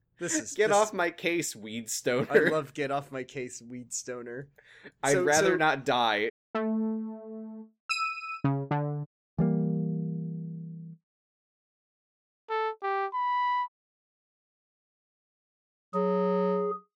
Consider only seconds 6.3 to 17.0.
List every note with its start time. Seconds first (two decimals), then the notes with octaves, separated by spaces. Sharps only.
6.55 A3
7.89 E6 D#7
8.44 C#3
8.71 D3
9.38 E3 G3 A#3
12.50 A4
12.82 G4
13.14 B5
15.94 F#3 G#4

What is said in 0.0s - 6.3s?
this is Get this- off my case, weed stoner. I love get off my case, weed stoner. I'd So- rather so- not die.